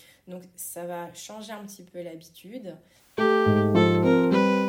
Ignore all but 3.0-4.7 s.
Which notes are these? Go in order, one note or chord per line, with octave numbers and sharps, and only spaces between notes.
A3 G4
G#2
F3 A4
C4 A#4
G3 B4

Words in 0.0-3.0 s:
Donc ça va changer un petit peu l'habitude,